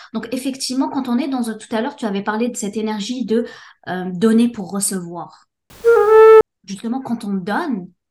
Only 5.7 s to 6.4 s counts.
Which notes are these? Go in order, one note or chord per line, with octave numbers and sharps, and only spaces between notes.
A#4
G#4
A4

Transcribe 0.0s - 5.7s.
Donc effectivement, quand on est dans tout à l'heure, tu avais parlé de cette énergie de euh, donner pour recevoir.